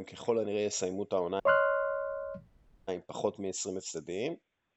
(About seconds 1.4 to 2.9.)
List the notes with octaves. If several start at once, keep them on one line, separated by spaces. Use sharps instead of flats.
C#5 D#5 C6 F6 F#6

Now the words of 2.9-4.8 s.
עם פחות מ-20 הפסדים